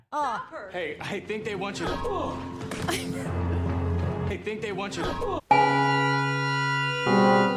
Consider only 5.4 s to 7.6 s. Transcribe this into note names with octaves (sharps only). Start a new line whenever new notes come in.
C#3 B4 G#5 F6
B2 G3 C4 F#4 G#4